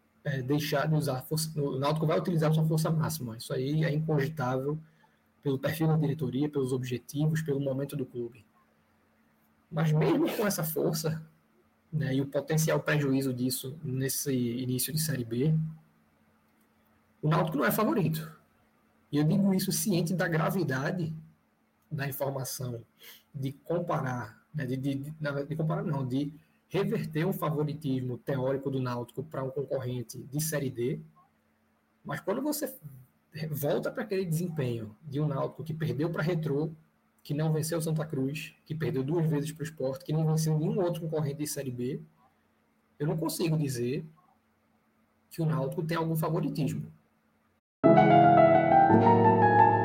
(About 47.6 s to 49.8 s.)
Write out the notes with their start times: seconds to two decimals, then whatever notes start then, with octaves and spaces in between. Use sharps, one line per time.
47.83 C#3 E3 G#3 E5
47.97 F#5
48.10 F5
48.24 F5
48.37 E5
48.55 F#5
48.71 G5
48.89 A2 F#3 A#3 A5
49.06 A#5
49.24 A5
49.42 G#5
49.59 A5